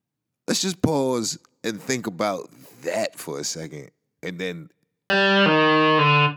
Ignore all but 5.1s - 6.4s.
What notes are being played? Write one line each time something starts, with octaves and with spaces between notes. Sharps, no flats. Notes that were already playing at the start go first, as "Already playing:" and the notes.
Already playing: G3
D#3
D3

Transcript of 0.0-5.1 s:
Let's just pause and think about that for a second and then